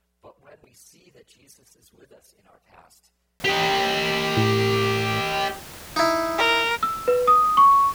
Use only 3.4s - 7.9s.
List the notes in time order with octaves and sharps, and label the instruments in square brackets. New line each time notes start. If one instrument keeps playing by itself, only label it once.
[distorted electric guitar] G4 D#5
[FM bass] A2
[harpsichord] D#4 E4
[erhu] A#4
[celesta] E6
B4
D#6
C#6